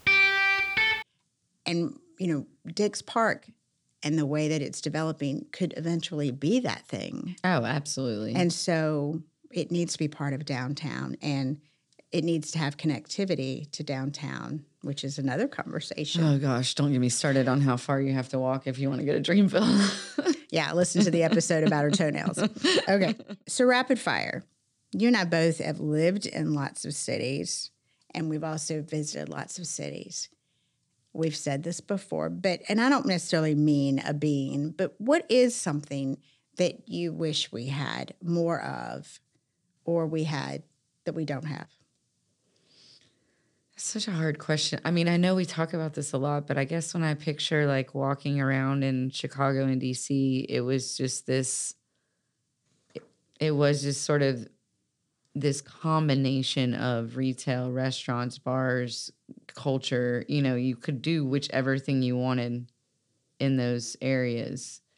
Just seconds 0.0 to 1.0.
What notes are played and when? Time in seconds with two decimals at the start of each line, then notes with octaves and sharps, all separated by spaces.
0.07 G4
0.78 A4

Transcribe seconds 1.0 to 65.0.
And you know Dix Park and the way that it's developing could eventually be that thing. Oh, absolutely. And so it needs to be part of downtown and it needs to have connectivity to downtown, which is another conversation. oh gosh, don't get me started on how far you have to walk if you want to go to Dreamville. Yeah, listen to the episode about her toenails. Okay. So, rapid fire. You and I both have lived in lots of cities and we've also visited lots of cities. We've said this before, but, and I don't necessarily mean a bean, but what is something that you wish we had more of or we had that we don't have? Such a hard question. I mean, I know we talk about this a lot, but I guess when I picture like walking around in Chicago and DC, it was just this, it, was just sort of this combination of retail, restaurants, bars, culture. You know, you could do whichever thing you wanted in those areas.